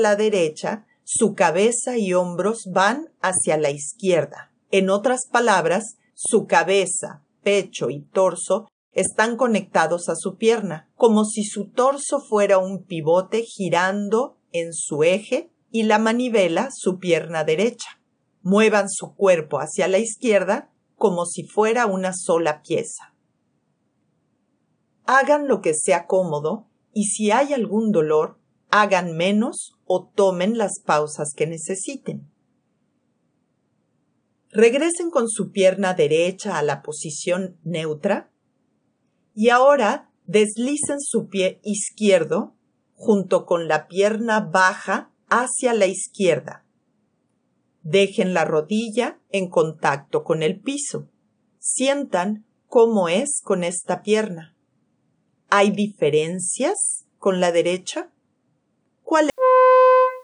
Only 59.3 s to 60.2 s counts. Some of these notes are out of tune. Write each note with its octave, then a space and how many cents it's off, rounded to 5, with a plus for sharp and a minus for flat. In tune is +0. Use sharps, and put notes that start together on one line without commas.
C5 -40